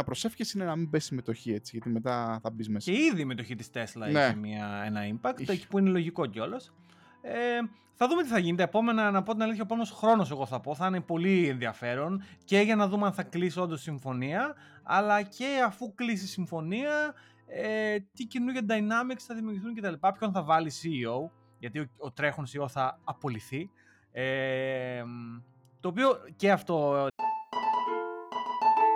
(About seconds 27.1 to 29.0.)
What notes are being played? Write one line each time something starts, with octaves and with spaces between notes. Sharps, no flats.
A5
B5
A5
B5
F4 A4
B5
B5
A5
E4 A4 A5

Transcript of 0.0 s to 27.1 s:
προσεύχεσαι είναι να μην πέσει συμμετοχή έτσι, γιατί μετά θα μπεις μέσα. Και ήδη η μετοχή της Tesla ναι. έχει μια, ένα impact, Είχε. εκεί που είναι λογικό κιόλας. Ε, θα δούμε τι θα γίνει. Τα επόμενα, να πω την αλήθεια, ο επόμενο χρόνος, εγώ θα πω, θα είναι πολύ ενδιαφέρον και για να δούμε αν θα κλείσει όντως συμφωνία, αλλά και αφού κλείσει συμφωνία, ε, τι καινούργια dynamics θα δημιουργηθούν κτλ. Ποιον θα βάλει CEO, γιατί ο, ο τρέχον CEO θα απολυθεί. Ε, το οποίο και αυτό